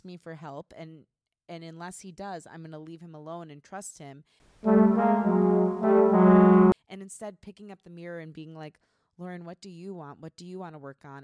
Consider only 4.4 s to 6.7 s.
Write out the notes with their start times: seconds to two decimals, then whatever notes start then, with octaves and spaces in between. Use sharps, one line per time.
4.65 G3 A3
4.94 G#3 A#3
5.23 F#3 G#3
5.82 G3 A3
6.11 F#3 G#3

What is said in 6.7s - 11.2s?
and instead picking up the mirror and being like Lauren what do you want? What do you want to work on?